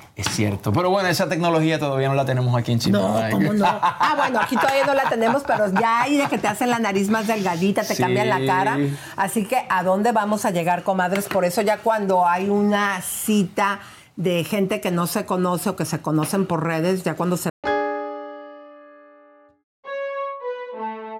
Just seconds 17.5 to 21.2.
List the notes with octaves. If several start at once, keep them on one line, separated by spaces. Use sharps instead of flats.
D4 G#4 G#6
C#5
B4
A3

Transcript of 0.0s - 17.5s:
Es cierto. Pero bueno, esa tecnología todavía no la tenemos aquí en Chile. No, ¿cómo no? Ah, bueno, aquí todavía no la tenemos, pero ya hay de que te hacen la nariz más delgadita, te Sí. cambian la cara. Así que, ¿a dónde vamos a llegar, comadres? Por eso ya cuando hay una cita de gente que no se conoce o que se conocen por redes, ya cuando se